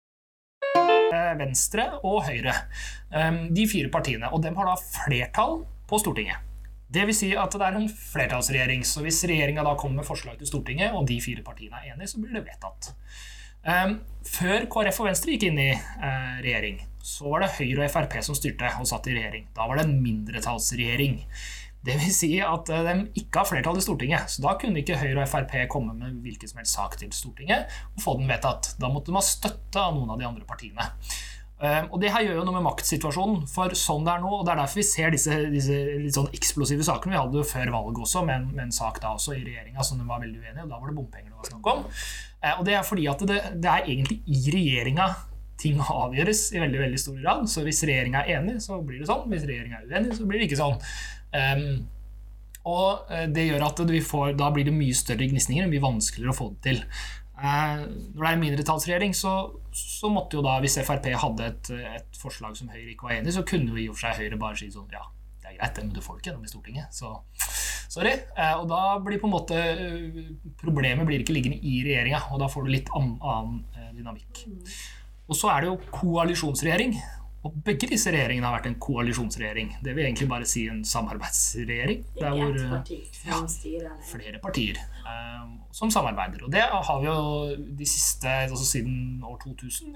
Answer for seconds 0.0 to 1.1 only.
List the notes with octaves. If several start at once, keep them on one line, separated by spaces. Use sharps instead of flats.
C#5
F4
A4